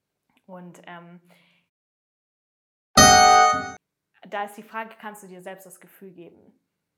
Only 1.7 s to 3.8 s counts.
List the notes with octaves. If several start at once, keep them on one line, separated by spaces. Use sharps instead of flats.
G4 A4 D#5 F#5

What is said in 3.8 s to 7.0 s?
da ist die Frage, kannst du dir selbst das Gefühl geben?